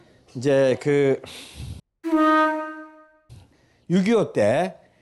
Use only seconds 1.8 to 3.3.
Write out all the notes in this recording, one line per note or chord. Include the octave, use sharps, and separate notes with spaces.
E4
D#4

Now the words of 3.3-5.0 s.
6.25 때